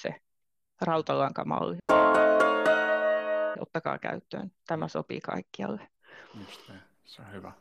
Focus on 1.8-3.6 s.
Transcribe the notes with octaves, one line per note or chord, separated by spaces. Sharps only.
A3 C4 D#4 C#5 F5
D#5 F#5
C#5 F5
D#5 F#5